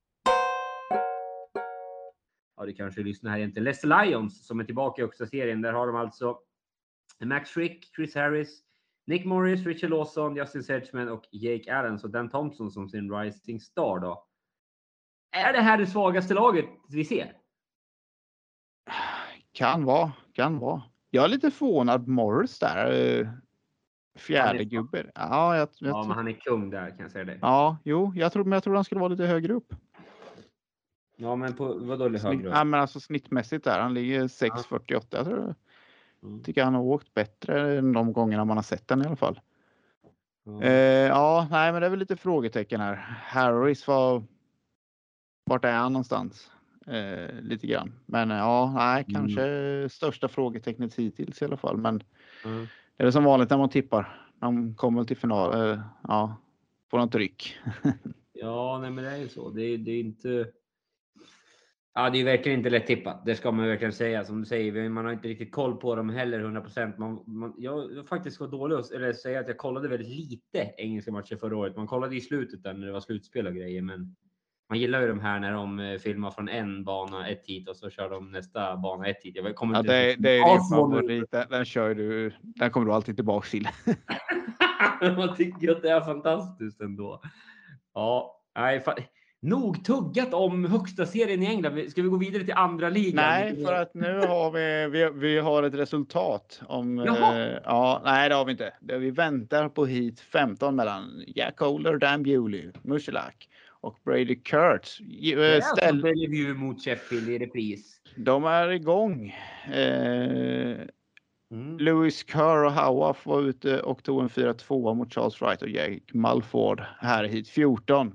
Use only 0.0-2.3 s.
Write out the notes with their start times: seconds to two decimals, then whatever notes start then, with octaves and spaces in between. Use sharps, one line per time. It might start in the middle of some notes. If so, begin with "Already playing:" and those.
0.26 B4 C5 D5 F#5 A#5
0.91 A#4 C#5 F#5
1.55 A#4 C#5 F#5